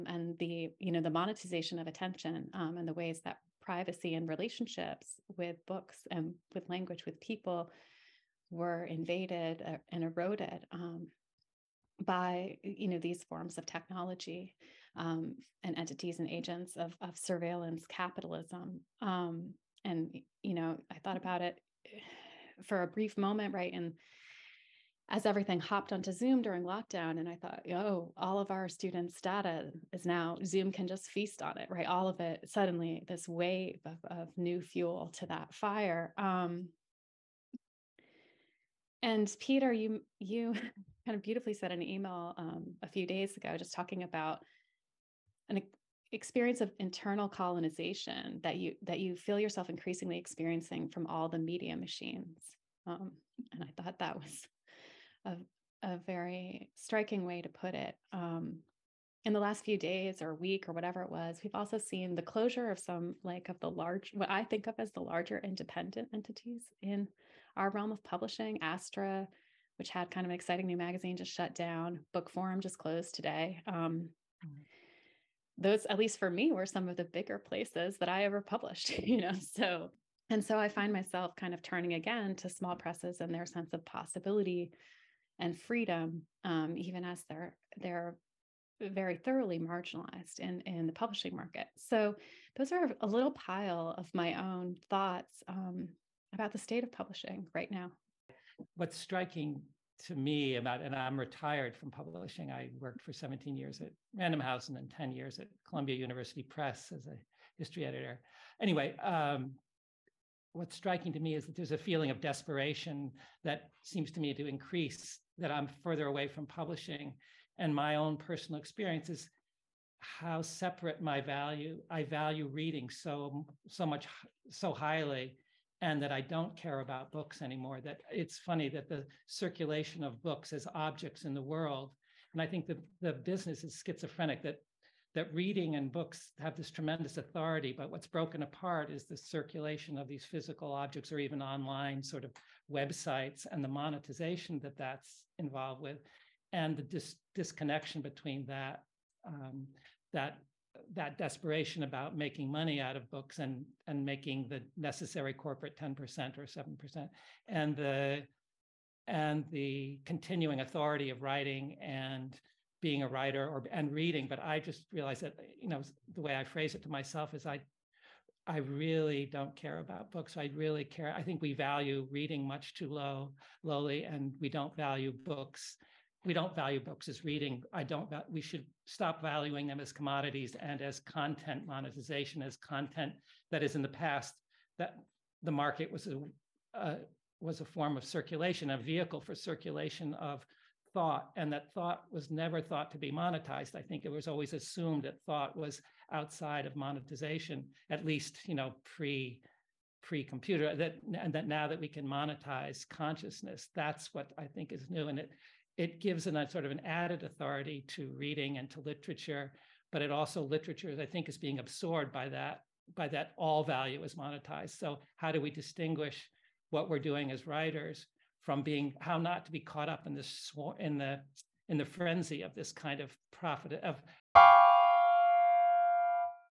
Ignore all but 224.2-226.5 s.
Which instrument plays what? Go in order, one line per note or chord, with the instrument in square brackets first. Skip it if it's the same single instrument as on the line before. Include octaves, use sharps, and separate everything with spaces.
[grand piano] F5 G5 G#5 B5 C#6 D6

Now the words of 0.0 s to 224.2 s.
and the you know the monetization of attention um, and the ways that privacy and relationships with books and with language with people were invaded uh, and eroded um, by you know these forms of technology um, and entities and agents of, of surveillance capitalism. Um, and you know i thought about it for a brief moment right and as everything hopped onto Zoom during lockdown, and I thought, oh, all of our students' data is now Zoom can just feast on it, right? All of it suddenly, this wave of, of new fuel to that fire. Um, and Peter, you you kind of beautifully said an email um, a few days ago, just talking about an experience of internal colonization that you that you feel yourself increasingly experiencing from all the media machines. Um, and I thought that was a, a very striking way to put it. Um, in the last few days or week or whatever it was, we've also seen the closure of some like of the large, what I think of as the larger independent entities in our realm of publishing. Astra, which had kind of an exciting new magazine, just shut down. Bookforum just closed today. Um, mm-hmm. Those, at least for me, were some of the bigger places that I ever published. You know, so and so I find myself kind of turning again to small presses and their sense of possibility and freedom, um, even as they're they're very thoroughly marginalized in in the publishing market. So those are a little pile of my own thoughts um, about the state of publishing right now. What's striking to me about, and I'm retired from publishing. I worked for 17 years at Random House and then 10 years at Columbia University Press as a history editor. Anyway, um, what's striking to me is that there's a feeling of desperation that seems to me to increase that I'm further away from publishing. And my own personal experience is how separate my value, I value reading so so much so highly, and that I don't care about books anymore. That it's funny that the circulation of books as objects in the world, and I think the, the business is schizophrenic that that reading and books have this tremendous authority, but what's broken apart is the circulation of these physical objects or even online sort of websites and the monetization that that's involved with, and the dis- disconnection between that um, that that desperation about making money out of books and and making the necessary corporate 10% or 7% and the and the continuing authority of writing and being a writer or and reading but i just realized that you know the way i phrase it to myself is i i really don't care about books. I really care. I think we value reading much too low lowly and we don't value books. We don't value books as reading. I don't we should stop valuing them as commodities and as content monetization as content that is in the past that the market was a uh, was a form of circulation a vehicle for circulation of thought and that thought was never thought to be monetized. I think it was always assumed that thought was outside of monetization at least you know pre pre computer that and that now that we can monetize consciousness that's what i think is new. And it it gives an, a sort of an added authority to reading and to literature but it also literature i think is being absorbed by that by that all value is monetized. So how do we distinguish what we're doing as writers from being how not to be caught up in this in the in the frenzy of this kind of profit of